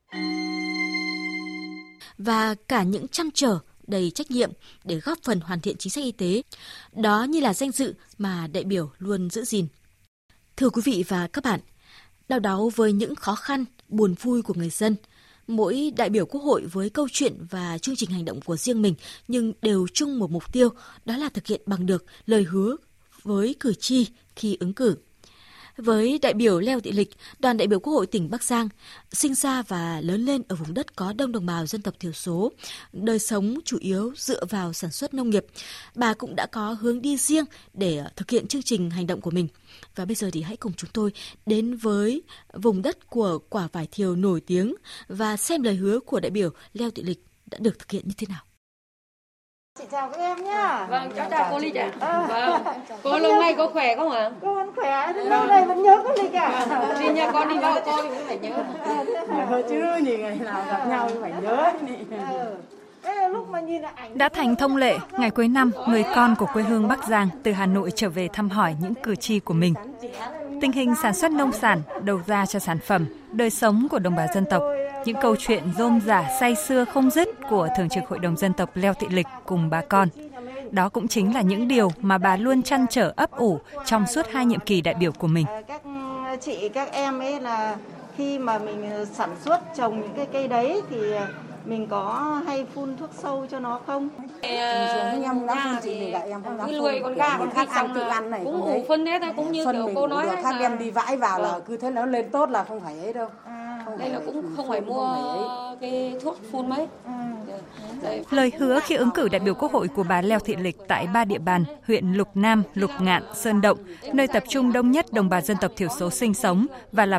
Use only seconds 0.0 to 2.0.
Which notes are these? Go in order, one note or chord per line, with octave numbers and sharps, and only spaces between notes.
F#3 D#4 F#4 C6 C7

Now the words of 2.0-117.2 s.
và cả những trăn trở đầy trách nhiệm để góp phần hoàn thiện chính sách y tế. Đó như là danh dự mà đại biểu luôn giữ gìn. Thưa quý vị và các bạn, đau đáu với những khó khăn, buồn vui của người dân, mỗi đại biểu quốc hội với câu chuyện và chương trình hành động của riêng mình nhưng đều chung một mục tiêu, đó là thực hiện bằng được lời hứa với cử tri khi ứng cử. Với đại biểu Leo Thị Lịch, đoàn đại biểu Quốc hội tỉnh Bắc Giang, sinh ra và lớn lên ở vùng đất có đông đồng bào dân tộc thiểu số, đời sống chủ yếu dựa vào sản xuất nông nghiệp. Bà cũng đã có hướng đi riêng để thực hiện chương trình hành động của mình. Và bây giờ thì hãy cùng chúng tôi đến với vùng đất của quả vải thiều nổi tiếng và xem lời hứa của đại biểu Leo Thị Lịch đã được thực hiện như thế nào. Chị chào các em nhá. Vâng, cháu chào cô Ly ạ. À. Vâng. Cô lâu nay có khỏe không ạ? Cô vẫn khỏe, thế lâu nay vẫn nhớ cô Ly cả. Đi nha con đi đâu cô cũng phải nhớ. Nhớ chứ, nhìn ngày nào gặp nhau phải nhớ. Đã thành thông lệ, ngày cuối năm, người con của quê hương Bắc Giang từ Hà Nội trở về thăm hỏi những cử tri của mình. Tình hình sản xuất nông sản, đầu ra cho sản phẩm, đời sống của đồng bào dân tộc, những câu chuyện rôm rả say xưa không dứt của Thường trực Hội đồng Dân tộc Leo Thị Lịch cùng bà con. Đó cũng chính là những điều mà bà luôn chăn trở ấp ủ trong suốt hai nhiệm kỳ đại biểu của mình. Các ừ, chị, các em ấy là khi mà mình ờ, sản xuất trồng những cái cây đấy thì ờ, mình có hay phun thuốc sâu cho nó không? Em em chị thì lại em không dám phun. con gà con khác ăn tự ăn này cũng ủ phân hết thôi cũng như kiểu cô nói khác đem đi vãi vào là vâng. cứ thế nó lên tốt là không phải ấy đâu. Đây là cũng không phải mua cái thuốc phun mấy. Ừ. Lời hứa khi ứng cử đại biểu Quốc hội của bà Leo Thị Lịch tại ba địa bàn huyện Lục Nam, Lục Ngạn, Sơn Động, nơi tập trung đông nhất đồng bào dân tộc thiểu số sinh sống và là